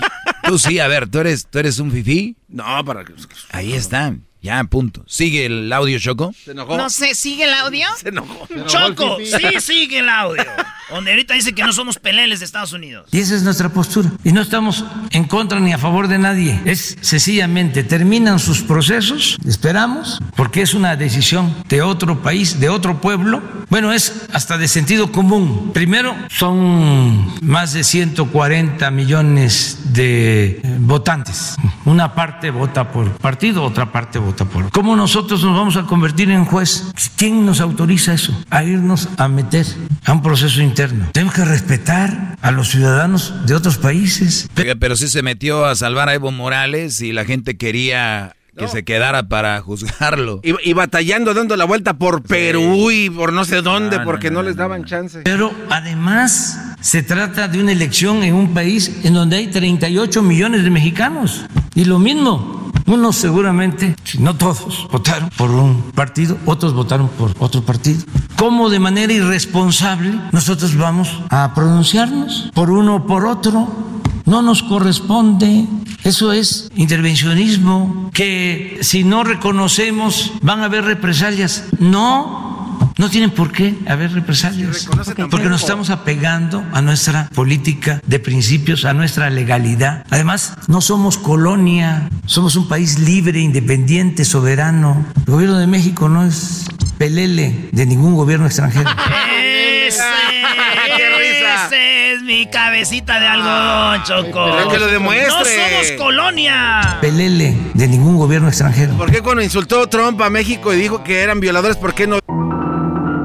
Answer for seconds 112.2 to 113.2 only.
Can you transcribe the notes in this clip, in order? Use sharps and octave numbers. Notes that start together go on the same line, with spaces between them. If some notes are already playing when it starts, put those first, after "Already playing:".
E2 A#5
D6
D3 F3 E6
E6
E2 E6
D6
D3 F3 E6
F6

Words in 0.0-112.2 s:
Tú sí, a ver, ¿tú eres, tú eres un fifí? No, para que... Ahí está, ya, punto. ¿Sigue el audio, Choco? Se enojó. No sé, ¿sigue el audio? Se enojó. Choco, sí sigue el audio. Donde ahorita dice que no somos peleles de Estados Unidos. Y esa es nuestra postura. Y no estamos en contra ni a favor de nadie. Es sencillamente terminan sus procesos, esperamos, porque es una decisión de otro país, de otro pueblo. Bueno, es hasta de sentido común. Primero, son más de 140 millones de votantes. Una parte vota por partido, otra parte vota ¿Cómo nosotros nos vamos a convertir en juez? ¿Quién nos autoriza eso? A irnos a meter a un proceso interno. Tenemos que respetar a los ciudadanos de otros países. Pero sí se metió a salvar a Evo Morales y la gente quería que se quedara para juzgarlo. Y, y batallando, dando la vuelta por Perú y por no sé dónde, No, porque no, no, no, les daban chance. Pero además se trata de una elección en un país en donde hay 38 millones de mexicanos. Y lo mismo, unos seguramente, si no todos, votaron por un partido, otros votaron por otro partido. ¿Cómo de manera irresponsable nosotros vamos a pronunciarnos por uno o por otro? No nos corresponde. Eso es intervencionismo, que si no reconocemos van a haber represalias. No, no tienen por qué haber represalias. Porque nos estamos apegando a nuestra política de principios, a nuestra legalidad. Además, no somos colonia, somos un país libre, independiente, soberano. El gobierno de México no es pelele de ningún gobierno extranjero. Ese, ese es mi cabecita de algodón, Choco. Pero que lo demuestre. No somos colonia. Pelele de ningún gobierno extranjero. ¿Por qué cuando insultó Trump a México y dijo que eran violadores, por qué no